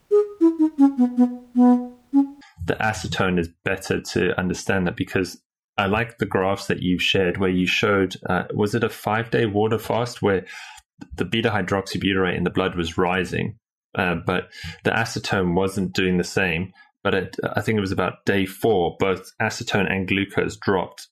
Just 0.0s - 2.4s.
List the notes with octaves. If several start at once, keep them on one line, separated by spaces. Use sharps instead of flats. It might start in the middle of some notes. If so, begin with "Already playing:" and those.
G#4
E4
D#4
C#4
B3
B3
B3
C#4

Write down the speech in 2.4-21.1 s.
The acetone is better to understand that because I like the graphs that you've shared where you showed uh, was it a five day water fast where the beta hydroxybutyrate in the blood was rising, uh, but the acetone wasn't doing the same. But it, I think it was about day four, both acetone and glucose dropped.